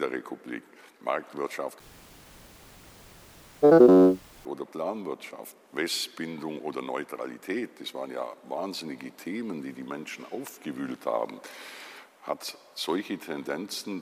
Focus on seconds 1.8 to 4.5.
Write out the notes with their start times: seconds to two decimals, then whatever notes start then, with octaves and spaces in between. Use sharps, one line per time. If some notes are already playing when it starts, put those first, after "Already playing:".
3.63 D3
3.71 E3
3.79 B2
3.87 F#2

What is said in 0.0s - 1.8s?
der Republik, Marktwirtschaft